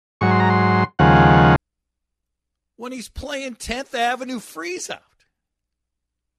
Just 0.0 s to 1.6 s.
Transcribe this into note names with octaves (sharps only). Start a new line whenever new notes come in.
G#2 F#3 C#6
C6
A#5
C6
D#2 C#3 F3 G#3 F#5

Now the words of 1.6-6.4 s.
when he's playing 10th Avenue Freeze Out.